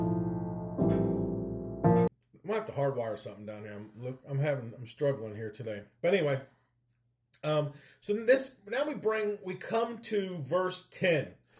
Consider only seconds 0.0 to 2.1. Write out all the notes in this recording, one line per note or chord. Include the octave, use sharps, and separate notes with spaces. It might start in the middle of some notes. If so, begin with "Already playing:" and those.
Already playing: B1 A2 F3
A#1 A2 E3 G3 C4
A#2 F3 A#3